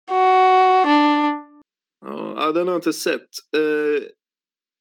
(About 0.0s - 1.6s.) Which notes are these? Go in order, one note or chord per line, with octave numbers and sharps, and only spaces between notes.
F#4
D4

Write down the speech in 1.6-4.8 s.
ja, den har jag inte sett. Eh,